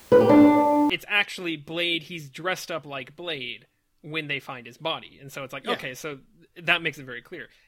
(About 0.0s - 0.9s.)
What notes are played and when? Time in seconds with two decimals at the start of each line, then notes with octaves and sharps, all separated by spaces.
0.12 B4
0.20 G4
0.29 D4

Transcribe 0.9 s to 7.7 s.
It's actually Blade. He's dressed up like Blade when they find his body, and so it's like Yeah. okay, so that makes it very clear.